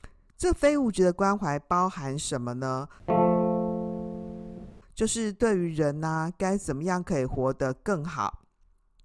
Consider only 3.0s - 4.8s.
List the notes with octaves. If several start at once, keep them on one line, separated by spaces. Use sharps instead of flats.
F3 A3